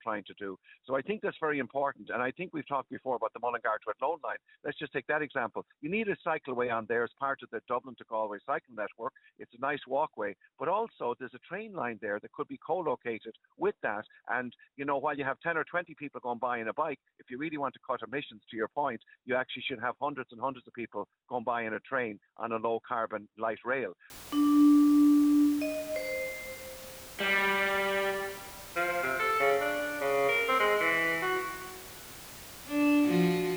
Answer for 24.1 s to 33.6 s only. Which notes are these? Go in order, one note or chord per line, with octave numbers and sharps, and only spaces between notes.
D4
D#5
C5
G3
F3
C3
A4
C#3
D4
C#3
A#4
C4
G#3
E3
F#4
D4
F3 F#4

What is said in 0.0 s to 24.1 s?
trying to do. So I think that's very important, and I think we've talked before about the Mullingar to Athlone line. Let's just take that example. You need a cycleway on there as part of the Dublin to Galway cycle network. It's a nice walkway, but also there's a train line there that could be co-located with that. And you know, while you have 10 or 20 people going by in a bike, if you really want to cut emissions, to your point, you actually should have hundreds and hundreds of people going by in a train on a low carbon light rail.